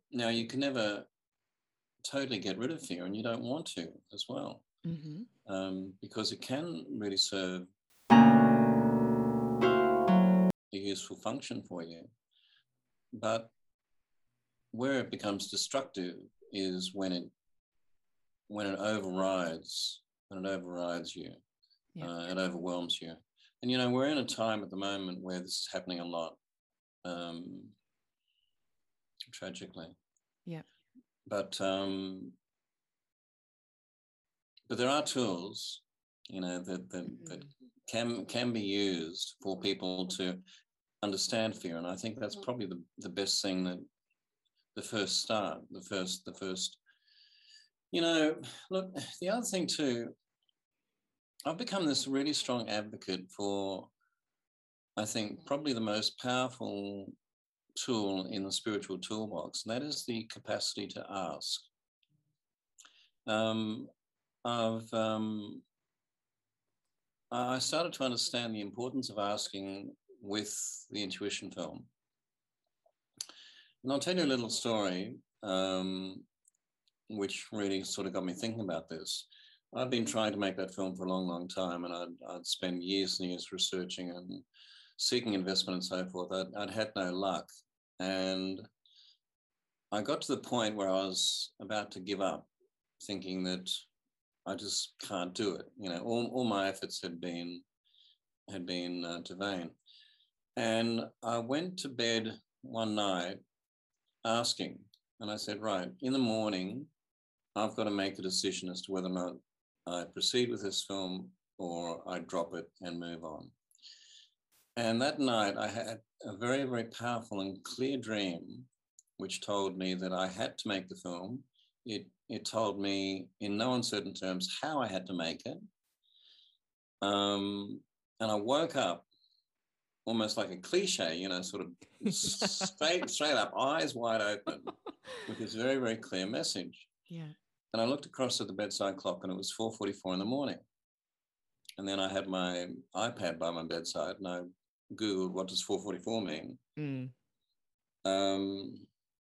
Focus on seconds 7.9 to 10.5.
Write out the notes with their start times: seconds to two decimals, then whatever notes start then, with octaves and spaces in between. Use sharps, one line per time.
8.10 D2 B2 A#3 C#4 A#5 F#6
9.61 E4 F#4 C5 F5
10.08 F#3